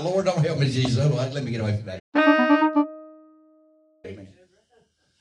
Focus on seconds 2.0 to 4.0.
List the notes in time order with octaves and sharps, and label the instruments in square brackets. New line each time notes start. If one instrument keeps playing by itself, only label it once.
[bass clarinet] D4 [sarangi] D#4
[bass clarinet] D4
B3
D4
D#4
D4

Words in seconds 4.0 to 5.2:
Amen.